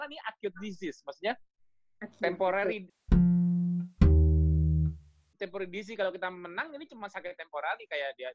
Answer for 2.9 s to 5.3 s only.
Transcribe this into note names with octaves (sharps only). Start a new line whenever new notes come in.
F3
D#2